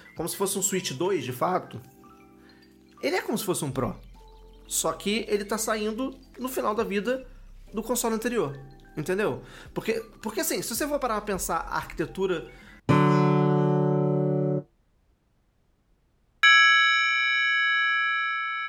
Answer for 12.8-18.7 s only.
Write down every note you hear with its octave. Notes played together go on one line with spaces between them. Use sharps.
D3 F#3
E6 G#6 C#7 D7 F#7